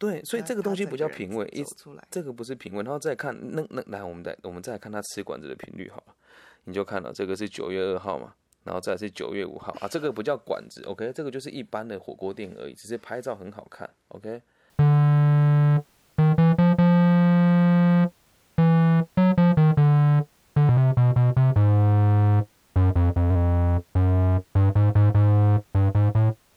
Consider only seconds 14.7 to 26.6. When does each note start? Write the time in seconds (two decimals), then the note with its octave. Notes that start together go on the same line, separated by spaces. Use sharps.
14.79 D3
16.18 D#3
16.38 E3
16.58 F3
16.78 F3
18.58 E3
19.17 F#3
19.38 F3
19.57 D#3
19.77 D3
20.56 D3
20.69 B2
20.77 C3
20.97 B2
21.16 B2
21.37 C3
21.56 G#2
22.76 F#2
22.96 F2
23.16 F2
23.30 F#2
23.35 F2
23.95 F#2
24.55 G2
24.75 G#2
24.95 G#2
25.15 G#2
25.75 G2
25.95 G#2
26.15 A2